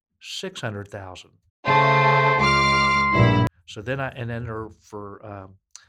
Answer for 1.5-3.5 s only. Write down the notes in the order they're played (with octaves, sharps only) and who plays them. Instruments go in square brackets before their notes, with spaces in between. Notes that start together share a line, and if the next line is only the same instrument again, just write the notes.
[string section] C#3 A3 [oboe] C5
[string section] C#2 D6 F6 [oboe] C6
[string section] A#1 G2 E4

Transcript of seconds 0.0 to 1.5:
600,000.